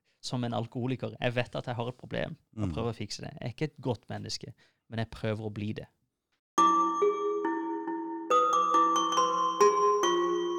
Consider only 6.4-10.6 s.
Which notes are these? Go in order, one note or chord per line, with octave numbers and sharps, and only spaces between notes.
E4 D6
G#4
E4
E4
B4 D#6
D6
E4 D6
C#6
C#6
B4 C6
G#4 C6
F4 C#6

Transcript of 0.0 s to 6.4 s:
som en alkoholiker, jeg vet at jeg har et problem, og Mm. prøver å fikse det. Jeg er ikke et godt menneske, men jeg prøver å bli det.